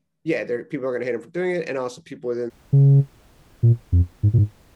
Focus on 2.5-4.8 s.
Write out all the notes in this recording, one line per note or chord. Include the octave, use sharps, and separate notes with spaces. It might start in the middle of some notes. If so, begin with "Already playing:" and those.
C#3
A#2
F2
G#2
A#2
G#2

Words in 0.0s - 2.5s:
Yeah there people are going to hate them for doing it and also people within